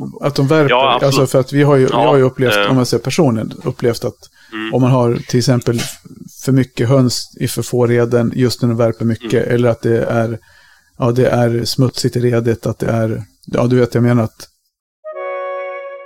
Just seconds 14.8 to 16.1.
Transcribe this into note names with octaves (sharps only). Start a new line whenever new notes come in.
D#5
F#4 B4 C#5